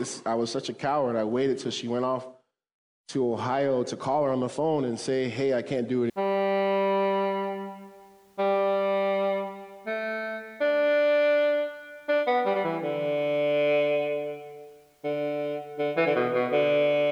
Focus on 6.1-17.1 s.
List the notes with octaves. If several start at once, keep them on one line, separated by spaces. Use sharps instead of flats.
G3
G3
A3
D4
D4
B3
G3
G3
E3
D3
D3
D3
E3
D3
B2
B2
D3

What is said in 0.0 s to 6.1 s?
This, I was such a coward. I waited till she went off to Ohio to call her on the phone and say, hey, I can't do it